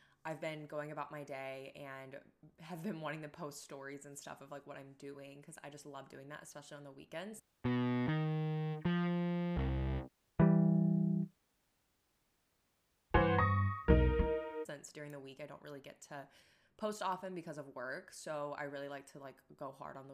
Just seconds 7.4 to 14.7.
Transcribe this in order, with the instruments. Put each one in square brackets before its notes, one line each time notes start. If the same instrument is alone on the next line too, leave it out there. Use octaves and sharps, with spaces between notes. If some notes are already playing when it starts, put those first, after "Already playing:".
[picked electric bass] B2
D#3
F3
C2
E3 G3
[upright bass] G2 [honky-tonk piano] E3 C5 F#5
[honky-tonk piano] C#6 D#6 A#6
[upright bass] B1 E2 [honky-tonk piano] D#4 A#4
[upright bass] E4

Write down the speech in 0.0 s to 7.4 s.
I've been going about my day and have been wanting to post stories and stuff of like what I'm doing because I just love doing that, especially on the weekends.